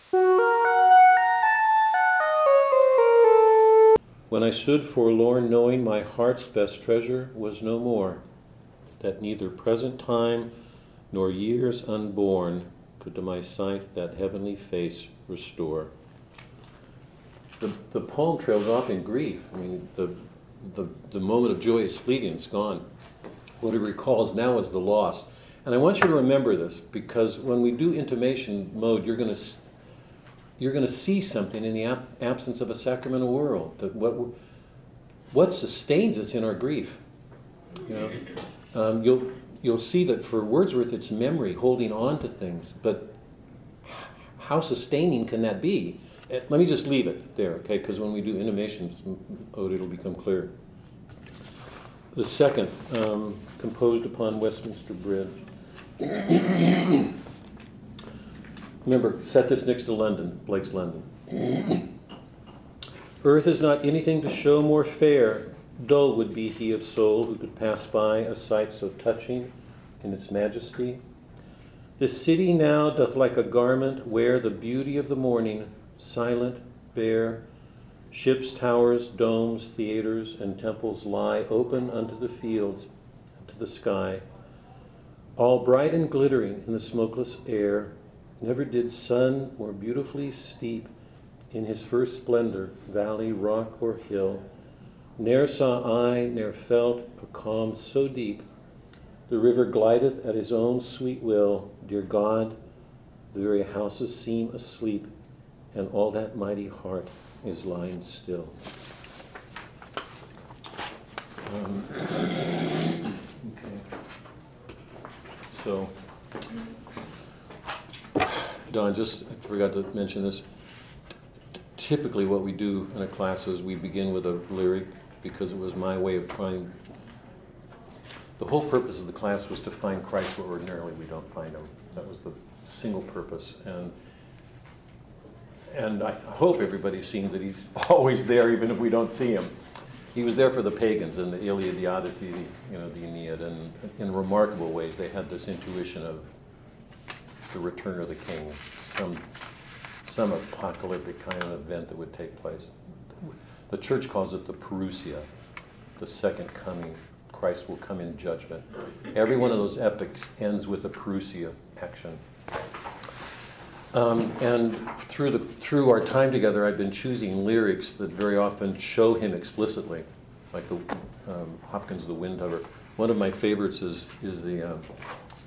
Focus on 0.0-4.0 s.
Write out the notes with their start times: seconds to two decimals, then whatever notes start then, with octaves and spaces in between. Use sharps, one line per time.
0.13 F#4
0.39 A#4
0.65 F#5
0.90 F#5
1.17 A#5
1.43 A5
1.68 A5
1.94 F#5
2.20 D#5
2.46 C#5
2.72 C5
2.98 A#4
3.24 A4